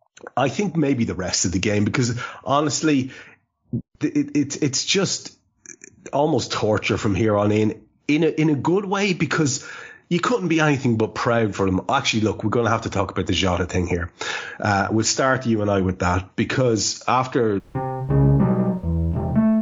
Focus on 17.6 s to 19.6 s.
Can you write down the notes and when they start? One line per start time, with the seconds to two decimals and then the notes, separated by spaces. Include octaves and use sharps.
17.75 C3
18.09 C2 C#3
18.40 B2 F#3 G3
18.83 E2
19.13 E1 C3
19.36 A3